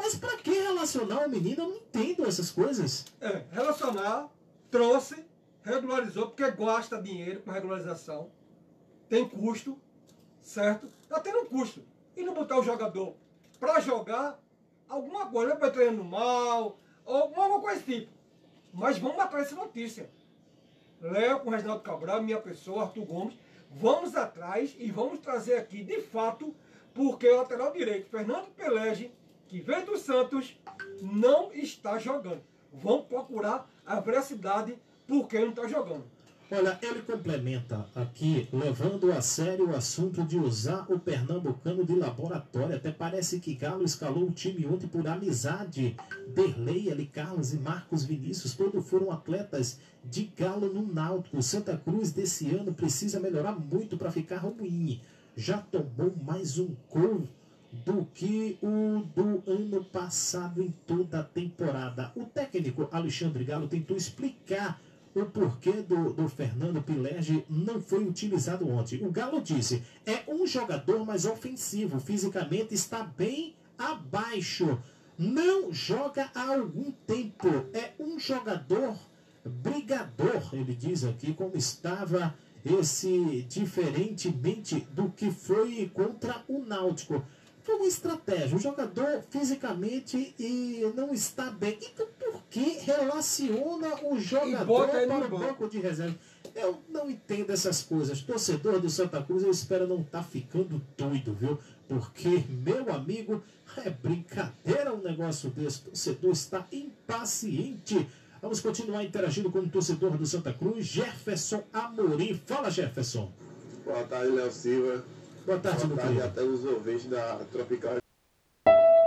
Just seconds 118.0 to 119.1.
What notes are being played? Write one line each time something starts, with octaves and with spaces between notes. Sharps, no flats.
E5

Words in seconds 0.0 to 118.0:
Mas pra que relacionar o menino? Eu não entendo essas coisas. É, relacionar, trouxe, regularizou, porque gasta dinheiro com regularização. Tem custo, certo? Tá tendo um custo. E não botar o jogador pra jogar alguma coisa, vai treinando mal, ou alguma coisa desse tipo. Mas vamos atrás dessa notícia. Léo com Reginaldo Cabral, minha pessoa, Arthur Gomes, vamos atrás e vamos trazer aqui de fato, porque o lateral direito, Fernando Pelege, que veio do Santos, não está jogando. Vamos procurar a veracidade porque não está jogando. Olha, ele complementa aqui, levando a sério o assunto de usar o pernambucano de laboratório. Até parece que Galo escalou o time ontem por amizade. Derlei, Ali Carlos e Marcos Vinícius, todos foram atletas de Galo no Náutico. Santa Cruz desse ano precisa melhorar muito para ficar ruim. Já tomou mais um gol do que o do ano passado em toda a temporada. O técnico Alexandre Galo tentou explicar o porquê do, do Fernando Pilege não foi utilizado ontem. O Galo disse, é um jogador mais ofensivo, fisicamente está bem abaixo. Não joga há algum tempo. É um jogador brigador, ele diz aqui, como estava esse diferentemente do que foi contra o Náutico. Foi uma estratégia. O jogador fisicamente e não está bem. Então por que relaciona o jogador para o banco. banco de reserva? Eu não entendo essas coisas. Torcedor do Santa Cruz, eu espero não estar ficando doido, viu? Porque, meu amigo, é brincadeira um negócio desse. O torcedor está impaciente. Vamos continuar interagindo com o torcedor do Santa Cruz, Jefferson Amorim. Fala, Jefferson. Boa tarde, Léo Silva. Boa tarde, Boa tarde até os ouvintes da Tropical